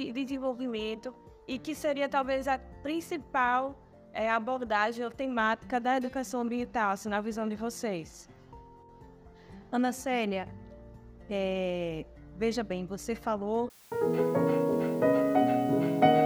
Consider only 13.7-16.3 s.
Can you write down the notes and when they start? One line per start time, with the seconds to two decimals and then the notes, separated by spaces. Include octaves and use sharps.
13.92 A#4
14.01 E3 B3 G#4
14.18 G#4 B4
14.35 C#3 E3 B3 A#4 C#5
14.68 E3 G#3 B3
15.01 C#3 G#3 C#4 B4 D#5
15.35 B2 G#3 C#4 D#5 F#5
15.69 C#3 E3 G#3
16.02 D#3 A#3 C#4 D#5 F#5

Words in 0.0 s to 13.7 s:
e desenvolvimento e que seria talvez a principal é, abordagem ou temática da educação ambiental, assim, na visão de vocês? Ana Célia, é, veja bem, você falou